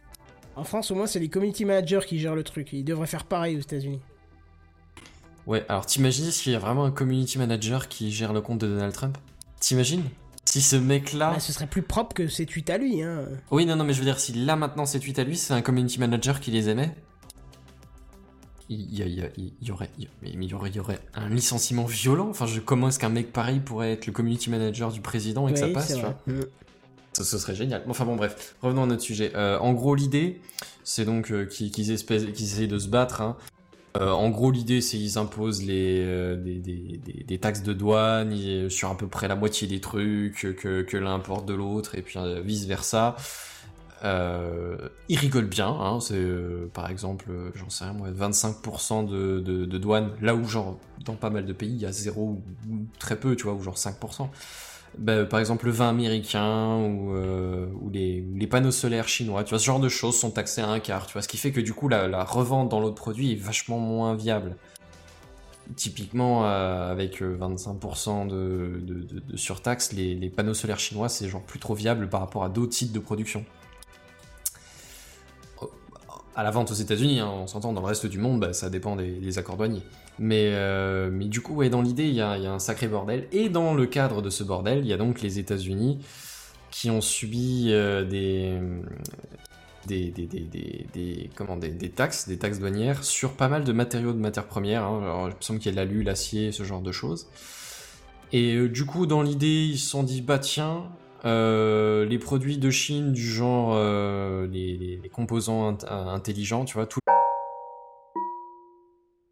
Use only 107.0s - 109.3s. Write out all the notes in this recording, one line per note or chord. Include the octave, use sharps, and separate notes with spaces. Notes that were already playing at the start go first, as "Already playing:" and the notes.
B4 C#5 D5 G5 G#5 A#5
F4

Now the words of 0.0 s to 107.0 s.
En France, au moins, c'est les community managers qui gèrent le truc. Ils devraient faire pareil aux États-Unis. Ouais, alors t'imagines s'il y a vraiment un community manager qui gère le compte de Donald Trump? T'imagines? Si ce mec-là... Bah, ce serait plus propre que ces tweets à lui, hein. Oui, non, non, mais je veux dire, si là maintenant c'est tweets à lui, c'est un community manager qui les aimait, il y, a- il y a- il y aurait, il y a- mais il y aurait, il y aurait un licenciement violent? Enfin, je, comment est-ce qu'un mec pareil pourrait être le community manager du président et que ça passe, tu vois? Mm. Ce, serait génial. Enfin bon, bref, revenons à notre sujet. Euh, en gros, l'idée, c'est donc euh, qu'ils espècent- qu'ils essayent de se battre. Hein. Euh, en gros, l'idée, c'est qu'ils imposent les euh, des, des, des, des taxes de douane ils- sur à peu près la moitié des trucs que, que l'un importe de l'autre, et puis vice versa. Euh, ils rigolent bien, hein, c'est euh, par exemple, euh, j'en sais rien moi, 25% de, de, de douane, là où genre dans pas mal de pays il y a zéro ou très peu, tu vois, ou genre 5%. Bah, par exemple le vin américain ou, euh, ou, les, panneaux solaires chinois, tu vois, ce genre de choses sont taxées à un quart, tu vois, ce qui fait que du coup la, revente dans l'autre produit est vachement moins viable. Typiquement, euh, avec euh, 25% de, de, surtaxe, les, panneaux solaires chinois c'est genre plus trop viable par rapport à d'autres sites de production. À la vente aux États-Unis, hein, on s'entend, dans le reste du monde, bah, ça dépend des, accords douaniers. Mais, euh, mais du coup, dans l'idée, il y a, un sacré bordel. Et dans le cadre de ce bordel, il y a donc les États-Unis qui ont subi euh, des, des, des, des, comment, des, taxes, des taxes douanières sur pas mal de matériaux de matières premières. Hein. Il me semble qu'il y a de l'alu, l'acier, ce genre de choses. Et euh, du coup, dans l'idée, ils se sont dit, bah tiens, euh, les produits de Chine du genre euh, les, composants int- intelligents, tu vois, tous